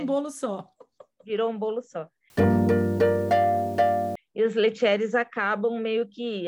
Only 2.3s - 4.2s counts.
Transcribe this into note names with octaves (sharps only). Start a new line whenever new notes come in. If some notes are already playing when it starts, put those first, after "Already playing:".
G2 F3 A#3 F4 A#4 D5
A#4 D5
A#4 D5
D5 F5
D5 F5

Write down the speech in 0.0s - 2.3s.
um bolo só. Virou um bolo só.